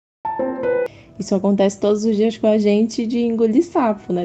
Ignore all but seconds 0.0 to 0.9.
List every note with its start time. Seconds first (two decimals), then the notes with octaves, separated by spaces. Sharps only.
0.25 A5
0.39 C4
0.63 B4